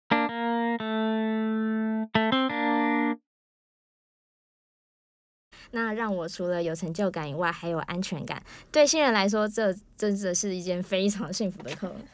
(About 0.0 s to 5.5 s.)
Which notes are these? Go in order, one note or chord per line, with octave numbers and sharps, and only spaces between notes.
A#3 D4
A#3
A3
A3
C4
A#3 D4